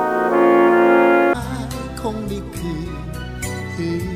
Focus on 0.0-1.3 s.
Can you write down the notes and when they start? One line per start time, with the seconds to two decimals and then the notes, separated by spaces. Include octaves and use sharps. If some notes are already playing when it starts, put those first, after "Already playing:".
Already playing: F2 F3 A#3 D#4 F#4
0.29 C#4 F4
0.70 C#4 F4